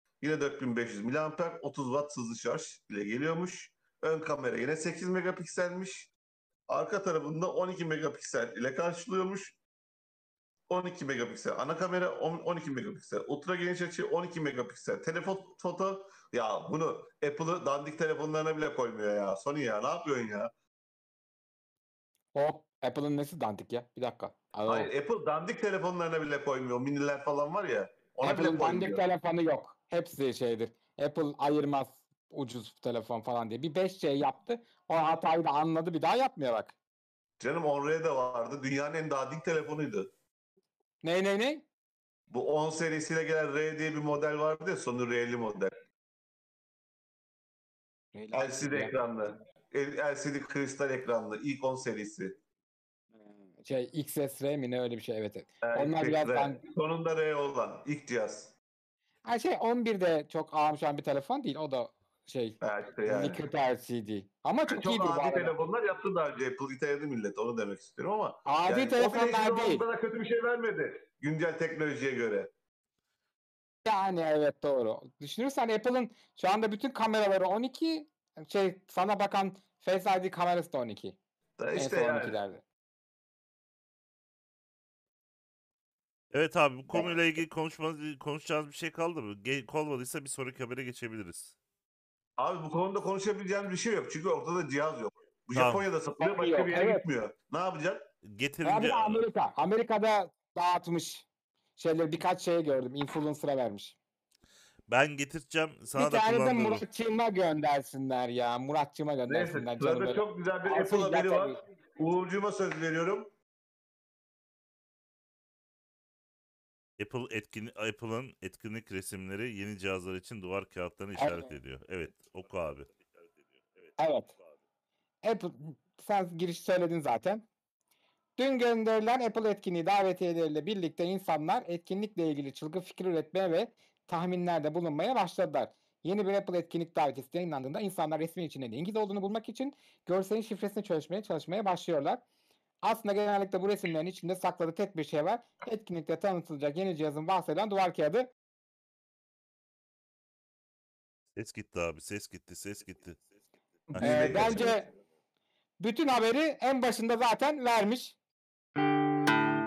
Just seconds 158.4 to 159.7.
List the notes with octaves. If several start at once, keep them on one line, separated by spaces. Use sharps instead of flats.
D3 G4
A2